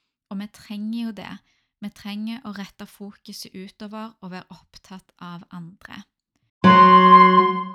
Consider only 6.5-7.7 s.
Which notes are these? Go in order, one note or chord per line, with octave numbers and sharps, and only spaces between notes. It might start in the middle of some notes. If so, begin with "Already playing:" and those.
F#3 C6